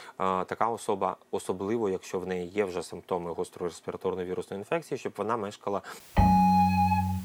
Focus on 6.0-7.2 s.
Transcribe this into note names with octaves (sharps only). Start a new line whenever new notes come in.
F#2 G#5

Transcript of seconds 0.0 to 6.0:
е, така особа, особливо якщо в неї є вже симптоми гострої респіраторної вірусної інфекції, щоб вона мешкала